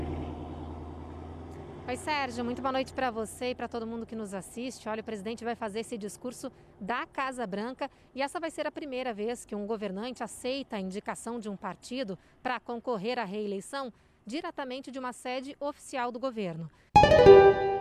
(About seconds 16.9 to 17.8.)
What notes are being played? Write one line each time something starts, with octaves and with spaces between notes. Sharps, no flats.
G#5
D5
D#5
B4
G4